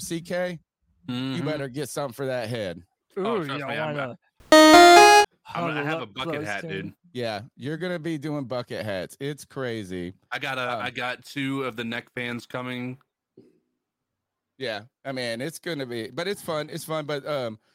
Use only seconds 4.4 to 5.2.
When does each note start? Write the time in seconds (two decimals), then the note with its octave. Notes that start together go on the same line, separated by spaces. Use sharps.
4.52 D#4 D#5
4.73 F4 F5
4.96 G#4 G#5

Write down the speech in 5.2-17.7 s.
I'm gonna have a bucket hat, to dude. Yeah, you're gonna be doing bucket hats. It's crazy. I got a, Um, I got two of the neck fans coming. Yeah, I mean it's gonna be, but it's fun. It's fun, but um,